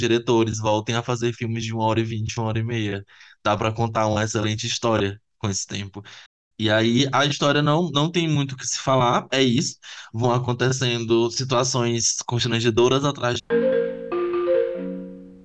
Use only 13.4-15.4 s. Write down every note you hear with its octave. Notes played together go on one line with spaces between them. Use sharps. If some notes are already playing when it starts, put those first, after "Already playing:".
F3 A#3 C#4 A#4
C5
A#4
F4
F4
C5
A#4
F#3 C#4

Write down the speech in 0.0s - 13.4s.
diretores, voltem a fazer filmes de uma hora e vinte, uma hora e meia. Dá para contar uma excelente história com esse tempo. E aí a história não, não tem muito o que se falar, é isso. Vão acontecendo situações constrangedoras atrás